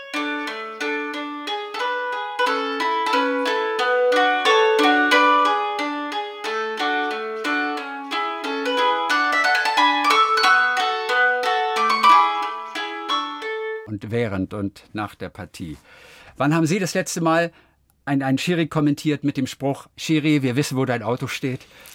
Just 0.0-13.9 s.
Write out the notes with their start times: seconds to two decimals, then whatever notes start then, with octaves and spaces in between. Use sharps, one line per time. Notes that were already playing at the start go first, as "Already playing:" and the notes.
Already playing: C#5
0.14 D4 A4
0.47 A3
0.81 D4 A4
1.14 D4
1.47 G#4
1.74 A4
1.79 D4 B4
2.12 G#4
2.39 B4
2.46 C#4 A4
2.80 E4 A4
3.06 A4
3.13 C#4 B4
3.45 E4 A4
3.79 B3
4.12 D4 F#4
4.45 B3 A4 C#5
4.79 D4 F#4
5.11 D4 B4 D5
5.45 G#4
5.79 D4
6.12 G#4
6.44 A3 A4
6.77 D4 F#4 A4
7.11 A3
7.44 D4 F#4 A4
7.77 C#4
8.11 E4 G#4
8.44 C#4 A4
8.65 B4
8.77 E4 G#4
9.09 D4 D5 F#5
9.32 E5
9.44 A4 F#5
9.55 G#5
9.65 A5
9.77 D4 G#5 B5
10.04 D6
10.10 A4 C#6 E6
10.37 F#6
10.43 B3 C#6 E6
10.77 F#4 A4
11.09 B3
11.43 F#4 A4
11.76 A3 D6
11.90 C#6
12.03 B5 D6
12.09 E4 G#4
12.42 A3
12.75 E4 G#4
13.09 D4 C#6 E6
13.42 A4